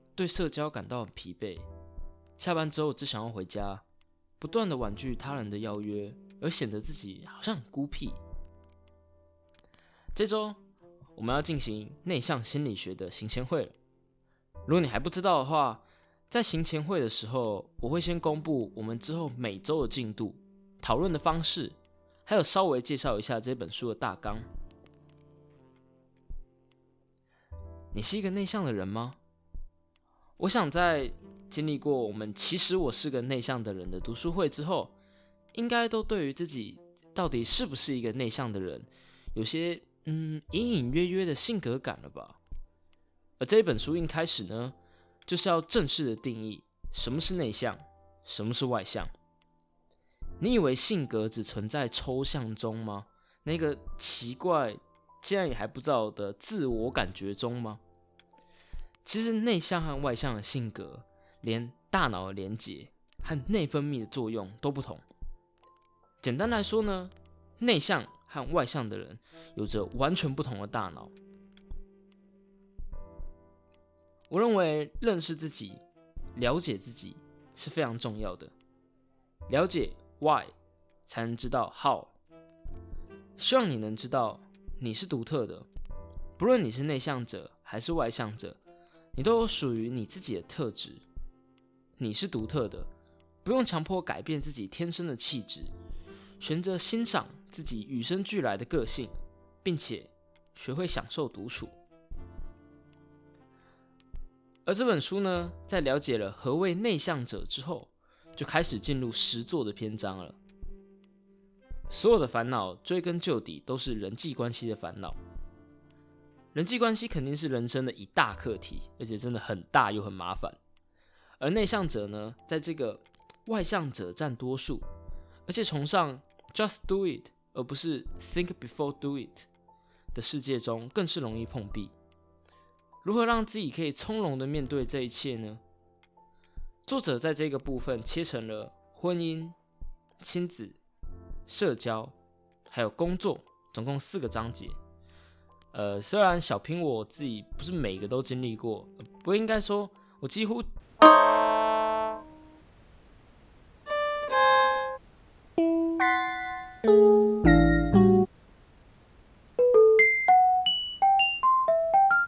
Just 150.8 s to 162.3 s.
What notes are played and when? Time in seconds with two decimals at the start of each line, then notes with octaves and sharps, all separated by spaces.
151.02 A3 D#4 C5 C#5 D#6
153.87 D5
154.30 C5 G#5
155.58 E4
156.00 F#5 C6 A6 B6 C7
156.84 A3 G#4
157.44 A1 E3 D4 F5 A#6
157.93 A2 G3 F#4
159.59 B4
159.74 A4
159.99 C7
160.28 F#5
160.66 F#7
161.02 G5
161.19 F7
161.43 C6
161.68 E5
161.94 G5
162.11 F6